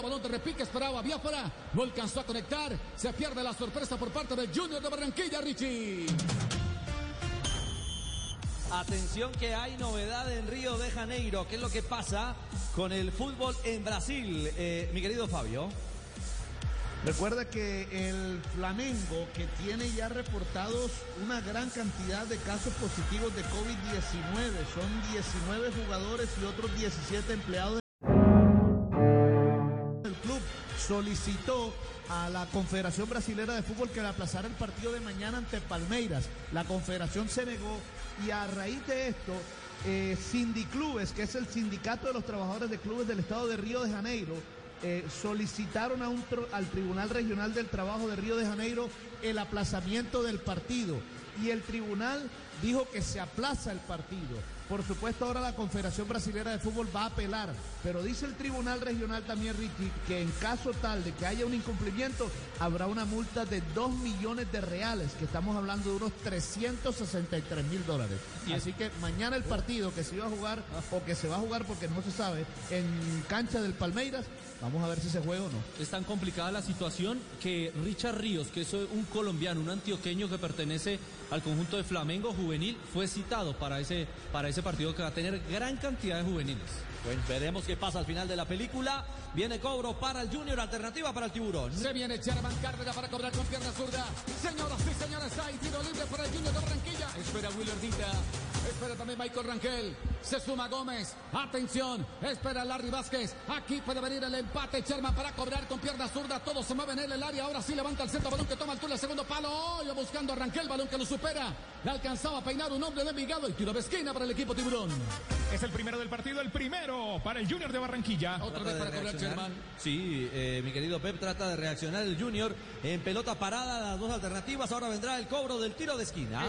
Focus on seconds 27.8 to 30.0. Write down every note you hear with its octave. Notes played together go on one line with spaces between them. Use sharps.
G#1 C#2 F#2 A#2 G3 G#3
A2 D3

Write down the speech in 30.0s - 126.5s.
del club, solicitó a la Confederación Brasilera de Fútbol que le aplazara el partido de mañana ante Palmeiras. La Confederación se negó y a raíz de esto, eh, Sindiclubes, que es el sindicato de los trabajadores de clubes del estado de Río de Janeiro, eh, solicitaron a un tr- al Tribunal Regional del Trabajo de Río de Janeiro el aplazamiento del partido y el tribunal dijo que se aplaza el partido. Por supuesto, ahora la Confederación Brasilera de Fútbol va a apelar, pero dice el Tribunal Regional también, Ricky, que en caso tal de que haya un incumplimiento, habrá una multa de 2 millones de reales, que estamos hablando de unos 363 mil dólares. Así que mañana el partido que se iba a jugar, o que se va a jugar porque no se sabe, en cancha del Palmeiras, vamos a ver si se juega o no. Es tan complicada la situación que Richard Ríos, que es un colombiano, un antioqueño que pertenece al conjunto de Flamengo juvenil, fue citado para ese, para ese partido que va a tener gran cantidad de juveniles. Bueno, veremos qué pasa al final de la película. Viene cobro para el Junior, alternativa para el tiburón. Se viene Sherman Cárdenas para cobrar con pierna zurda. Señoras y señores, hay tiro libre para el Junior de Barranquilla. Espera Willardita. Espera también Michael Rangel. Se suma Gómez. Atención. Espera Larry Vázquez. Aquí puede venir el empate. Sherman para cobrar con pierna zurda. Todos se mueven en el área. Ahora sí levanta el centro. Balón que toma altura. El segundo palo. Oh, buscando a Rangel. Balón que lo supera. Le alcanzaba a peinar un hombre de Envigado. Y tiro de esquina para el equipo tiburón. Es el primero del partido, el primero para el Junior de Barranquilla. Trata de reaccionar. Sí, eh, mi querido Pep trata de reaccionar el Junior en pelota parada, las dos alternativas. Ahora vendrá el cobro del tiro de esquina.